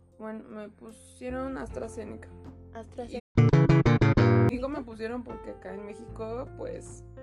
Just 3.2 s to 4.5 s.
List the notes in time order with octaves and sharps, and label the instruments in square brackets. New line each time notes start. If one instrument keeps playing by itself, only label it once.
[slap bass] A#2 D3
C#3 E3
C#3 E3
A#2 D3
A2 C#3
G2 A#2